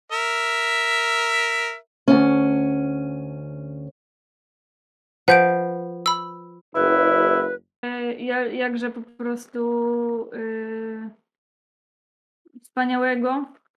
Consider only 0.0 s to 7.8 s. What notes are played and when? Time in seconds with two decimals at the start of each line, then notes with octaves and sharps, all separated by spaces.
0.12 A#4 E5
2.08 D2 C#4
5.28 F3 B4 F#5 G6 D7
6.06 B5 E6
6.75 F#1 E4 B4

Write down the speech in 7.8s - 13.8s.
jakże po prostu e, wspaniałego,